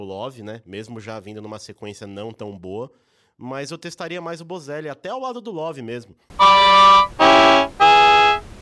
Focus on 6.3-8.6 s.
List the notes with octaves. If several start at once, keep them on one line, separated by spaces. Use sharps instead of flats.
D5 B5 D6
C#4 E4 G4
G#4 E5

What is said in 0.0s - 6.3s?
o Love, né? Mesmo já vindo numa sequência não tão boa, mas eu testaria mais o Bozelli, até ao lado do Love mesmo,